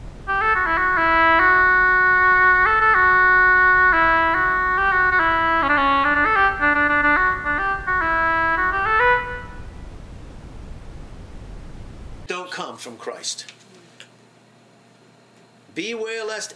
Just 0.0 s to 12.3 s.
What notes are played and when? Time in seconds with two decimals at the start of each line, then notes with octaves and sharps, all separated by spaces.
0.28 G4
0.42 A4
0.55 F#4
0.67 E4
0.78 F#4
0.97 E4
1.40 F#4
2.67 A4
2.81 A4
2.95 F#4
3.93 E4
4.35 F#4
4.78 G4
4.92 F#4
5.11 F#4
5.20 E4
5.62 C#4
5.69 D4
5.77 C#4
6.05 D4
6.15 D4
6.26 A4
6.36 G4
6.61 D4
6.75 D4
6.89 D4
7.03 D4
7.17 F#4
7.45 D4
7.59 G4
7.88 F#4
8.02 E4
8.58 F#4
8.72 G4
8.86 A4
9.00 B4